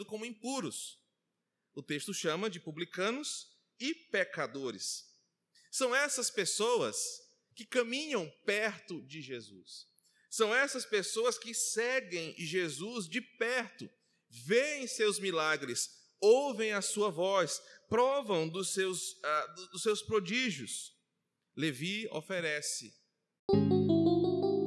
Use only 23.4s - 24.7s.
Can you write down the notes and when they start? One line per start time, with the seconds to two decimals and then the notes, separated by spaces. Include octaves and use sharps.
23.49 G4
23.53 G#2 D#3 G#3 C#4 G#4
23.71 F#4
23.89 E4
24.06 F4
24.24 F#4
24.42 G4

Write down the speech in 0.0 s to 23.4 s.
como impuros. O texto chama de publicanos e pecadores. São essas pessoas que caminham perto de Jesus. São essas pessoas que seguem Jesus de perto, veem seus milagres, ouvem a sua voz, provam dos seus, uh, dos seus prodígios. Levi oferece